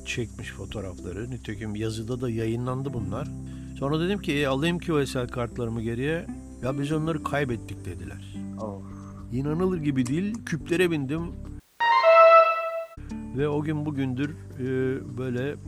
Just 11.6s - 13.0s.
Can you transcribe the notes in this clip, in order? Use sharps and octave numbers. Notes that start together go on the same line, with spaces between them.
A#5
C6
E5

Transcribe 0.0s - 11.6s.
çekmiş fotoğrafları. Nitekim yazıda da yayınlandı bunlar. Sonra dedim ki e, alayım QSL kartlarımı geriye. Ya biz onları kaybettik dediler. Of. İnanılır gibi değil. Küplere bindim